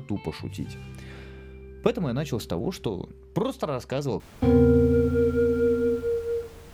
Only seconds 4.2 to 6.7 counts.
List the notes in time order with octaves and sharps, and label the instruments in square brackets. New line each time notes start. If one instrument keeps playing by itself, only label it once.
[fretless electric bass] E2 G#2 C#3 [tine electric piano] B3 C4 [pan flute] A#4